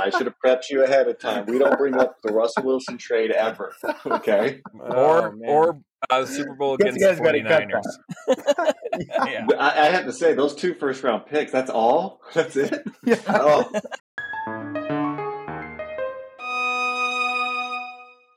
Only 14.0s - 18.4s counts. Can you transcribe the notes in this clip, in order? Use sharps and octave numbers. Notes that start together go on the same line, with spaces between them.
G#6
A5
A2
D4
D#5
D3
C#6
G#4
D#2
C7
D#5
C5
B3 D#6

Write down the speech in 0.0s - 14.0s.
I should have prepped you ahead of time. We don't bring up the Russell Wilson trade ever. Okay. Oh, or or uh, Super Bowl against the 49ers. yeah. I, I, have to say, those two first round picks, that's all? That's it? Yeah. Oh,